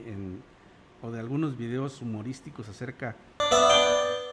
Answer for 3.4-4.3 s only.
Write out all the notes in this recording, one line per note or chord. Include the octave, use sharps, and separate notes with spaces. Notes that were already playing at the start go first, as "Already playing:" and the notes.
Already playing: D4
B3 E5
D4 G5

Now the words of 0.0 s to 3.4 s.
en, o de algunos videos humorísticos acerca